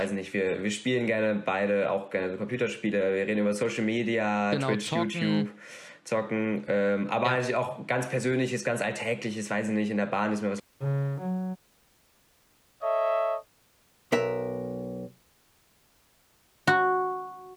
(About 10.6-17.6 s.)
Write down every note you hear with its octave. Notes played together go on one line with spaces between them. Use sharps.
C#3
F#3
A4 C#5 D#5 E5
B1 A#4 E5
F#4